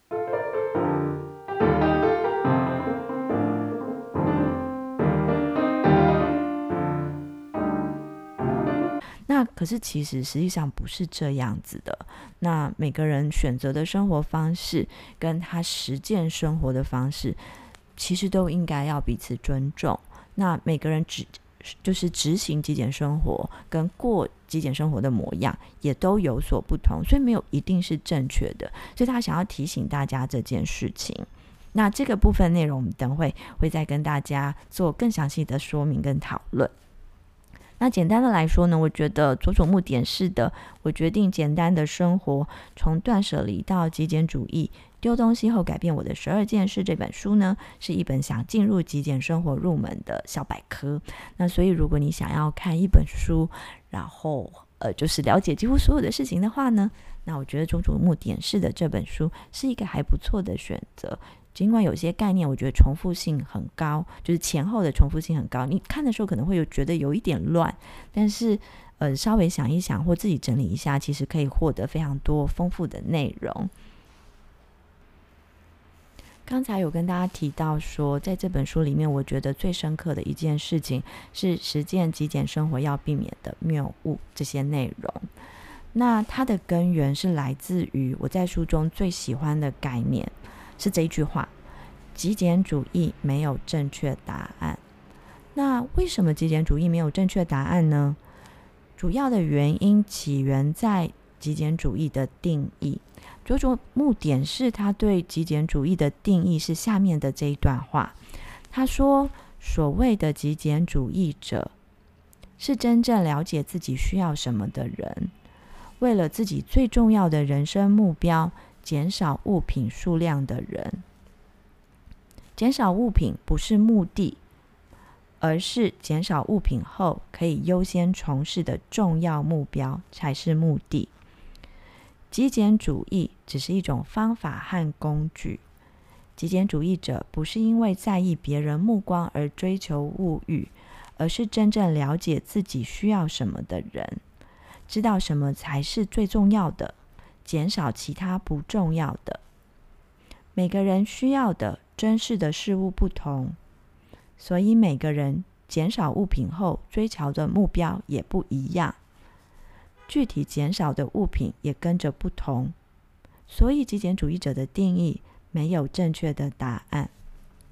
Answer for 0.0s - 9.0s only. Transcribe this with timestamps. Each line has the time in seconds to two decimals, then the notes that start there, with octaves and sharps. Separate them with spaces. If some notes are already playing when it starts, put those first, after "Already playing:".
0.11 F4 A4
0.27 C5
0.33 A#4 D5
0.53 A4 C5
0.75 F2 D3 F3 G4 A#4
1.48 G4
1.60 D#2 D#3 G3 F4 A4
1.81 D#4 G4
2.03 F4 A4
2.24 G4 A#4
2.44 F2 C3 F3 C4
2.67 C4
2.80 C4
2.87 A#3
3.09 C4
3.29 A1 A2 F3 A#3 D4
3.72 A#3
3.81 C4
3.88 A#3
4.14 F1 F2 D#3 G3 C4
4.27 D4
4.37 C4
4.99 D#2 D#3 G3 A#3
5.28 A#3 D4
5.56 C4 D#4
5.84 D#2 D#3 G3 G4
5.97 F4
6.08 D#4
6.20 D4 F4
6.70 F2 D3 F3
7.54 D2 D3 G3 D#4 G4
8.38 D2 C3 F3 G4
8.49 F4
8.58 D#4
8.66 D4 F4
8.81 D4 F4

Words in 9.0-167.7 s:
那可是其实实际上不是这样子的。那每个人选择的生活方式，跟他实践生活的方式。其实都应该要彼此尊重。那每个人执就是执行极简生活跟过极简生活的模样也都有所不同，所以没有一定是正确的。所以他想要提醒大家这件事情。那这个部分内容，我们等会会再跟大家做更详细的说明跟讨论。那简单的来说呢，我觉得佐佐木点是的《我决定简单的生活：从断舍离到极简主义》。丢东西后改变我的十二件事这本书呢，是一本想进入极简生活入门的小百科。那所以，如果你想要看一本书，然后呃，就是了解几乎所有的事情的话呢，那我觉得佐佐木典士的这本书是一个还不错的选择。尽管有些概念我觉得重复性很高，就是前后的重复性很高，你看的时候可能会有觉得有一点乱，但是呃稍微想一想或自己整理一下，其实可以获得非常多丰富的内容。刚才有跟大家提到说，在这本书里面，我觉得最深刻的一件事情是实践极简生活要避免的谬误这些内容。那它的根源是来自于我在书中最喜欢的概念，是这一句话：极简主义没有正确答案。那为什么极简主义没有正确答案呢？主要的原因起源在极简主义的定义。着着目点是他对极简主义的定义是下面的这一段话。他说：“所谓的极简主义者，是真正了解自己需要什么的人，为了自己最重要的人生目标，减少物品数量的人。减少物品不是目的，而是减少物品后可以优先从事的重要目标才是目的。”极简主义只是一种方法和工具。极简主义者不是因为在意别人目光而追求物欲，而是真正了解自己需要什么的人，知道什么才是最重要的，减少其他不重要的。每个人需要的、珍视的事物不同，所以每个人减少物品后追求的目标也不一样。具体减少的物品也跟着不同，所以极简主义者的定义没有正确的答案。